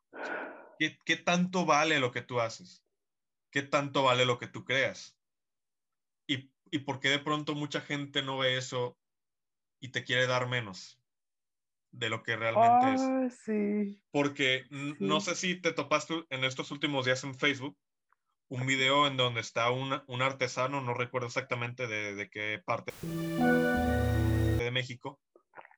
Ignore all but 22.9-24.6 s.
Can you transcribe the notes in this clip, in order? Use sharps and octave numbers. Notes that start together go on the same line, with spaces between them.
E3 D5
B3 F#5
D#2 A2 A3 A#6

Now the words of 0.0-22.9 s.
¿qué, tanto vale lo que tú haces? ¿Qué tanto vale lo que tú creas? ¿Y, y por qué de pronto mucha gente no ve eso y te quiere dar menos de lo que realmente es? Sí. Porque no sé si te topaste en estos últimos días en Facebook un video en donde está un, un artesano, no recuerdo exactamente de, de, qué parte